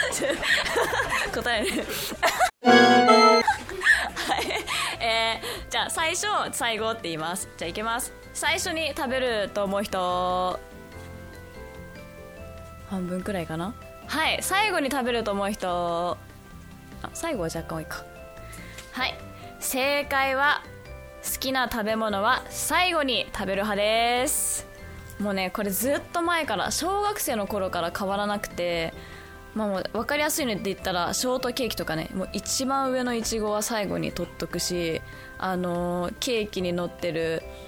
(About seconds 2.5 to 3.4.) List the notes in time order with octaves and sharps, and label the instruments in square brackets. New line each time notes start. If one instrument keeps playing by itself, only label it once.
[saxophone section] A#2 G3 A#3 [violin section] B3 F#5 G#6
[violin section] A#3 C7 [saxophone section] A4 E5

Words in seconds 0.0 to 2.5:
答え